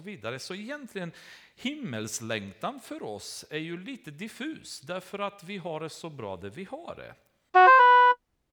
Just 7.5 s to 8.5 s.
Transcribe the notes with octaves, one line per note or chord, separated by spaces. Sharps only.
F#4
C5
B4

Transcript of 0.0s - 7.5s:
vidare. Så egentligen himmelslängtan för oss är ju lite diffus därför att vi har det så bra där vi har det.